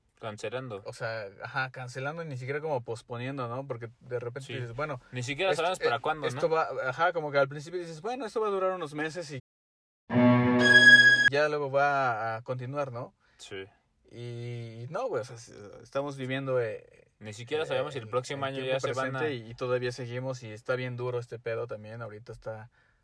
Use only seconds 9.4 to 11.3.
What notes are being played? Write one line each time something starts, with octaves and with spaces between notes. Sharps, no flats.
B2
G#6